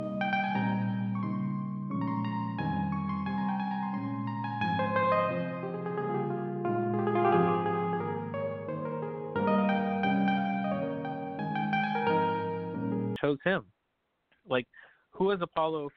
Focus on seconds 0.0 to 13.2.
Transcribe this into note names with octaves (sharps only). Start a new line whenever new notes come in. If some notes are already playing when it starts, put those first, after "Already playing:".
Already playing: C3 G3 A#3 D#4 D#5
G5
G5
G#5
A#2 G3 C4 A#5
C#6
C#3 G3 A#3 D#4 C6
A#2 F3 G#3 C#4 C#6
A#5
C6
A#5
F2 D#3 G3 C4 G#5
C#6
C6
C3 G3 C4 G#5
A#5
G5
G#5
A#5
C6
A#2 G#3 C#4 C6
A#5
G#5
G#2 F3 C4 G#5
C5
C5
D#5
C3 F3 C4
G4
G#4
G#4
C#3 G3 A#3 G#4
F4
G4
F4
A#2 G#3 D#4 F4
G#4
G4
G#4
F4
G4
G#2 F3 C4 G#4
G#4
G#4
G#2 D#3 A#3 A#4
C#5
G2 D#3 A#3 D#4 C5
A#4
G#4
G2 G3 A#3 A#4
D#5
F5
G5
C3 G3 C#4 G5
G5
F5
D#5
G2 D#3 A#3 C#4 C#5
A#4
G5
D#3 G#3 D#4 G#5
G5
G5
G#5
A#4
G#2 F3 C4 D#4 A#4
A#2 G3 A#3 C#4 A#4
G#4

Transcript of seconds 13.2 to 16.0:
chose him. Like, who has Apollo